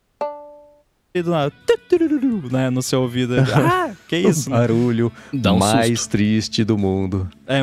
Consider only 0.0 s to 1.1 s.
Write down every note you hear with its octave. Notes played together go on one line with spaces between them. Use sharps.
D4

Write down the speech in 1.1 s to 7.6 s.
e do nada, né, no seu ouvido. ah, que isso? O né? barulho Dá um mais susto. triste do mundo. É